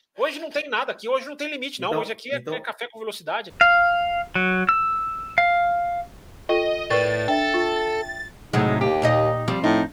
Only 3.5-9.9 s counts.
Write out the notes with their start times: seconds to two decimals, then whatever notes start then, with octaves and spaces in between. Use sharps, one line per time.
3.61 F5
4.35 F#3
4.69 E6
5.38 F5
6.49 F4 A4 D#5 G5 D#7
6.90 A2 A#4 B4 D5 G5 C#6 A6
7.28 D4 A4 E5 G5
7.54 F4
8.53 A2 C3 F#3 G#3 D#4
8.81 D#2 G4
9.02 A#2 D#4 D#5
9.48 F3 G3 C4
9.64 A2 D#4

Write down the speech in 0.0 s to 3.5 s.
hoje não tem nada aqui, hoje não tem limite, não. Então, hoje aqui é, então, é café com velocidade.